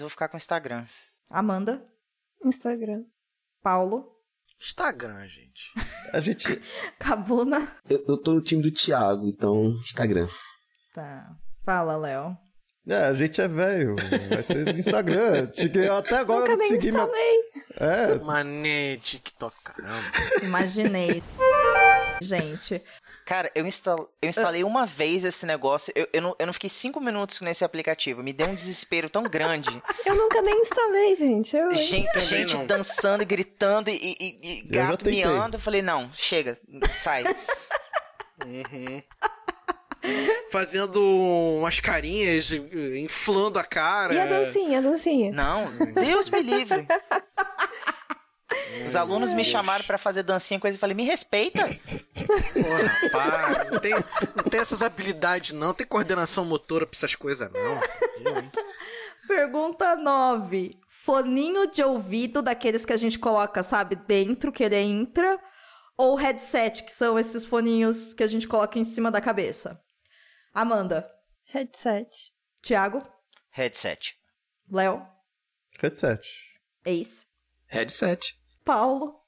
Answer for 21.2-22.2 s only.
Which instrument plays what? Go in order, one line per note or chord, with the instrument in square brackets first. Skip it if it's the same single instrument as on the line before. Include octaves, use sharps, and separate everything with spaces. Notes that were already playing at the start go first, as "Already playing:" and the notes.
[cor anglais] C5
D5
A#4
G5